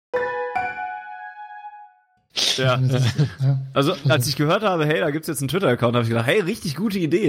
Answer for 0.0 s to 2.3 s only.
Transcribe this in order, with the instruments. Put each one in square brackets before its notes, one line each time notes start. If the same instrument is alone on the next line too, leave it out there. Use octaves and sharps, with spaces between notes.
[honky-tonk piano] B4 A6 [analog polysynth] G#5
[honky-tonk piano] F#5 D7